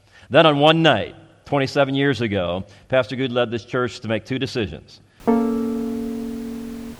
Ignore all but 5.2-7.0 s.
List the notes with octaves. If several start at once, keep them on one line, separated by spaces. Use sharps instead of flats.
A#3 C#4 A4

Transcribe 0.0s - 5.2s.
Then on one night, 27 years ago, Pastor Goode led this church to make two decisions.